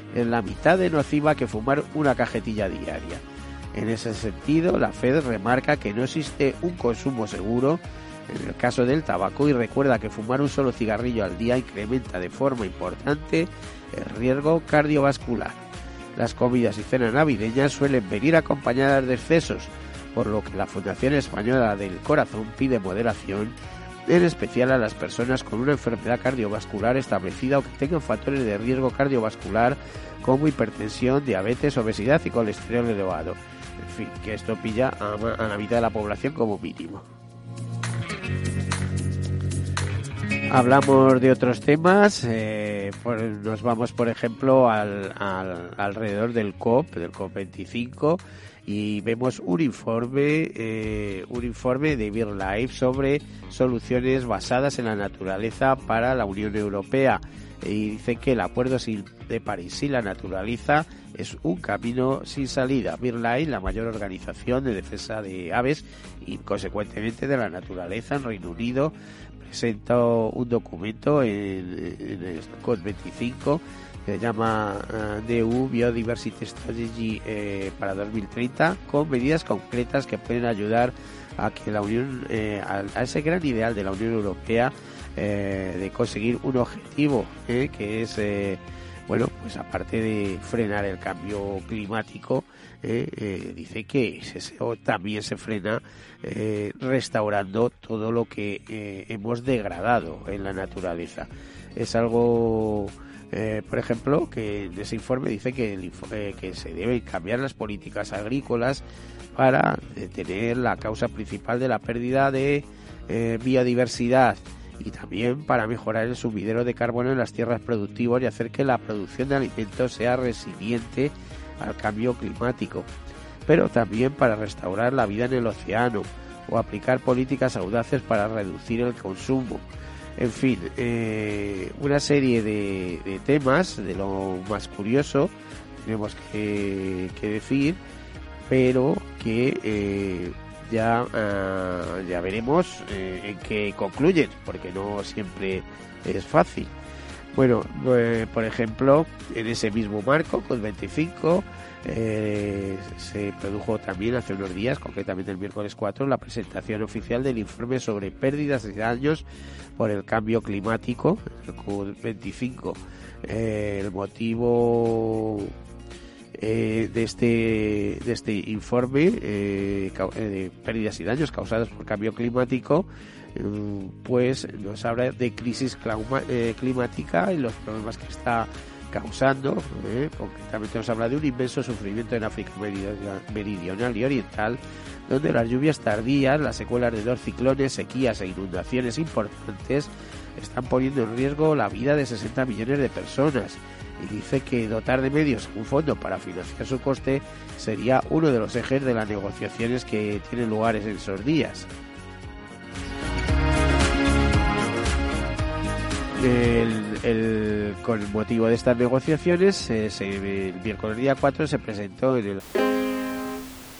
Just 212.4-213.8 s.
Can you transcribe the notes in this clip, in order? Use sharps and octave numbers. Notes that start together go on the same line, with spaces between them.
G#3 C4